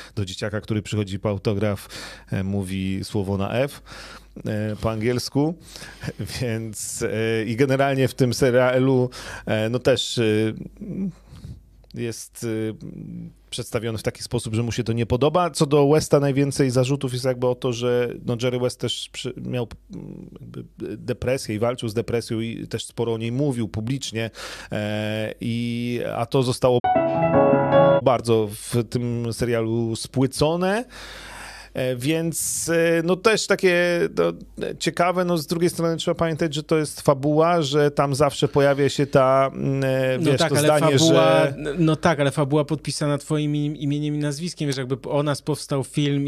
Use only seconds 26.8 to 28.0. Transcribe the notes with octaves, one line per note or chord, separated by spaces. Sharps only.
F#5
C#3 E4 E5
E3
E5
C#2 C#4 C#5
C#3
E3 C#4 C#5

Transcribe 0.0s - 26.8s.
do dzieciaka, który przychodzi po autograf, e, mówi słowo na F e, po angielsku, więc e, i generalnie w tym serialu no też jest przedstawiony w taki sposób, że mu się to nie podoba. Co do Westa najwięcej zarzutów jest jakby o to, że no Jerry West też miał depresję i walczył z depresją i też sporo o niej mówił publicznie, i, a to zostało